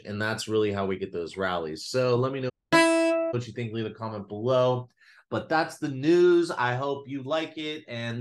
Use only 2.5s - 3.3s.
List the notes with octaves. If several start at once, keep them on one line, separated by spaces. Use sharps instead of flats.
E4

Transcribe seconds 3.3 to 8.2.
what you think. Leave a comment below. But that's the news. I hope you like it. And